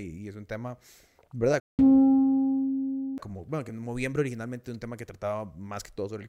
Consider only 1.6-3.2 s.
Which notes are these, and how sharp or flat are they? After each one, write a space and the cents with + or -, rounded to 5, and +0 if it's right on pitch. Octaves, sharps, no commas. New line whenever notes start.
C4 +45